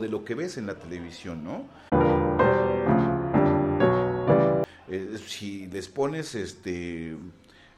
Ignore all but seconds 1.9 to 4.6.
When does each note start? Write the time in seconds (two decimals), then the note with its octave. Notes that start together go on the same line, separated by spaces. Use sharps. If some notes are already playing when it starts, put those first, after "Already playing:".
1.92 E1 D#2 D3 F3 B4
2.01 A#4
2.09 B4
2.39 E2 B2 G3 C5
2.86 D2 C#3 F3
3.33 F#1 F2 D3 G3
3.80 B1 B2 F#3 C#5
4.27 D2 C#3 E3 G3 D5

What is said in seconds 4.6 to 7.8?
Eh, si les pones este